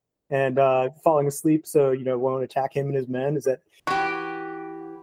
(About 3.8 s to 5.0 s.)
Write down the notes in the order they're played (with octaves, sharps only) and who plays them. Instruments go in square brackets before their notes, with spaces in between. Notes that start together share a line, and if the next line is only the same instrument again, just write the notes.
[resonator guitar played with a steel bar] E3 G4 [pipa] F#4